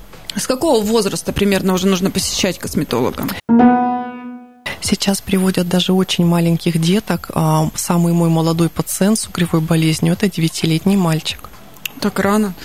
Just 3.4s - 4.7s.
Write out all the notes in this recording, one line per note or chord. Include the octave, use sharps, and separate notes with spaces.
A#3
B3